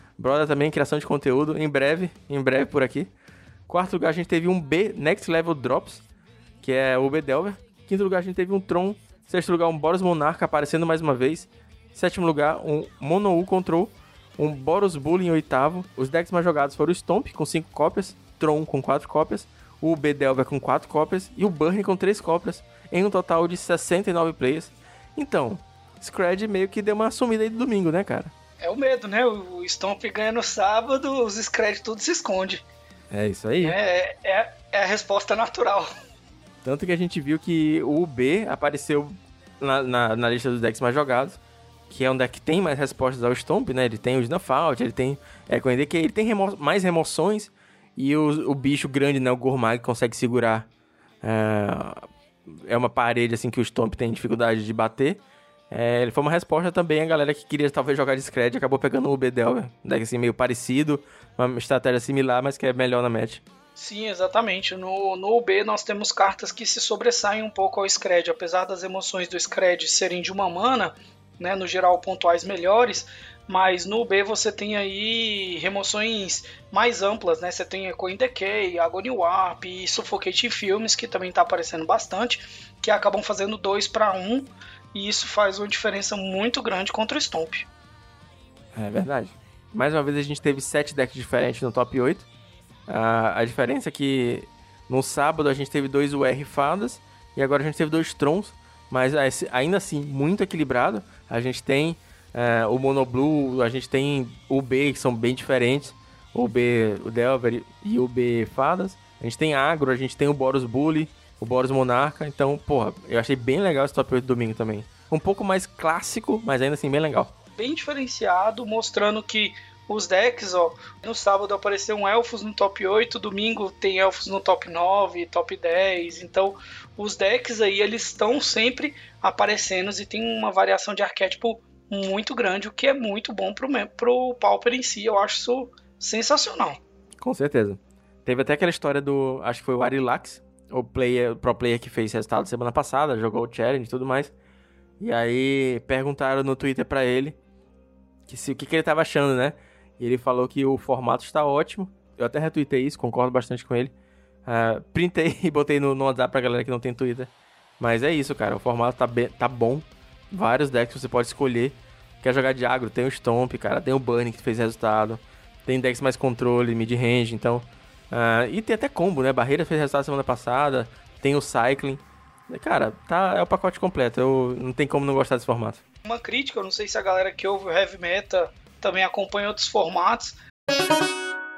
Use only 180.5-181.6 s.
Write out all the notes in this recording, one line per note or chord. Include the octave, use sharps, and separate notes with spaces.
C#4
F#4
D#4
F#4